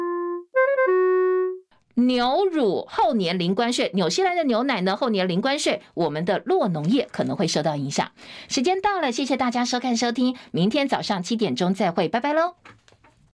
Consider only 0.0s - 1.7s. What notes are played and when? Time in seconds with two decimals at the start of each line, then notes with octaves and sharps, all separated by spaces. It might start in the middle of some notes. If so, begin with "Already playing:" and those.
Already playing: F4
0.56 C5
0.67 C#5
0.77 C5
0.87 F#4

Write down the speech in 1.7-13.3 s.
牛乳后年零关税，纽西兰的牛奶呢后年零关税，我们的酪农业可能会受到影响。时间到了，谢谢大家收看收听，明天早上七点钟再会，拜拜喽。